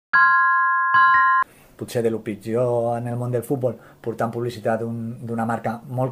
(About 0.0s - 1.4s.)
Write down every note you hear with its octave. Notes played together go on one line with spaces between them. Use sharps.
C6 F6 G#6
C6 F6 G#6
A#6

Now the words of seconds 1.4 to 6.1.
potser de lo pitjor en el món del futbol portant publicitat d'una un, marca molt